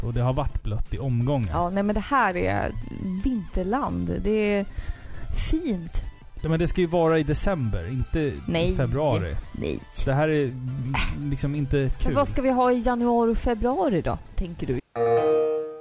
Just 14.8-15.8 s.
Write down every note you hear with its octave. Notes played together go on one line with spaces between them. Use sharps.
A#2
A#2
D#3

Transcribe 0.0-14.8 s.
Och det har varit blött i omgångar. Ja, nej men det här är vinterland. Det är fint. Ja, men det ska ju vara i december, inte Nej. i februari. Nej. Det här är mm, liksom inte Men kul. vad ska vi ha i januari och februari då, tänker du?